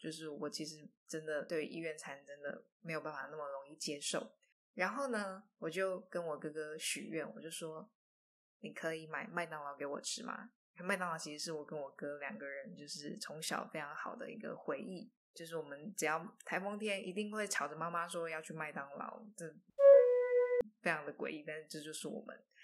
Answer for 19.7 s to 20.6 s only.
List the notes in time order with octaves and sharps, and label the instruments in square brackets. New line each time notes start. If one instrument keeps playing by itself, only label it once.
[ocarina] C#5
B4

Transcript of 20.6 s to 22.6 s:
非常的诡异，但是这就是我们。